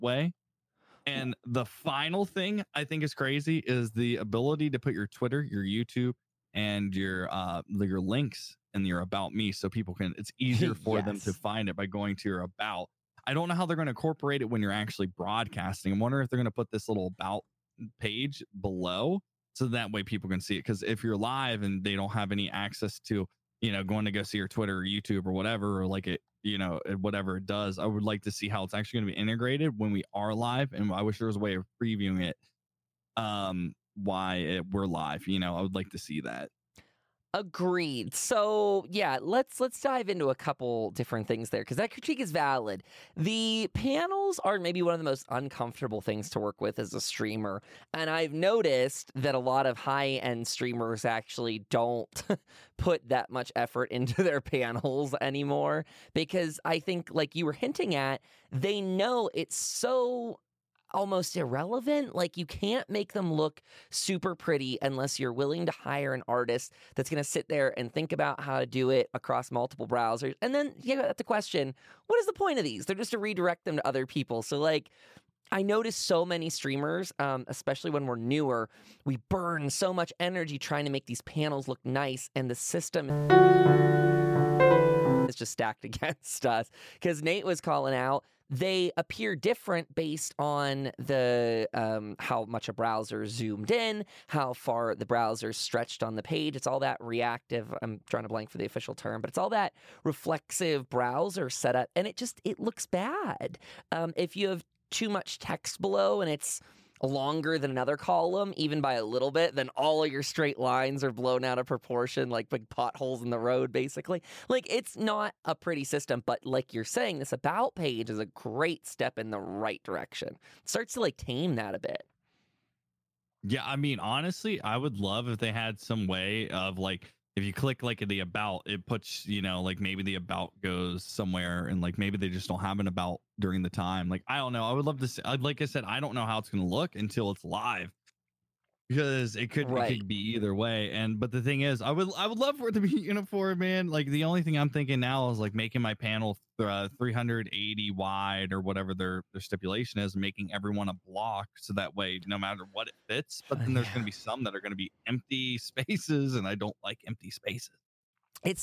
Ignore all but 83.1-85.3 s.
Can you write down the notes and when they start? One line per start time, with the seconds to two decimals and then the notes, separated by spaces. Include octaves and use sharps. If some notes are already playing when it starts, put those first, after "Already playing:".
Already playing: D3
83.30 F3 F#4
83.66 D3
84.00 F3
84.35 D3
84.60 C5
84.70 E3 B4
85.05 C3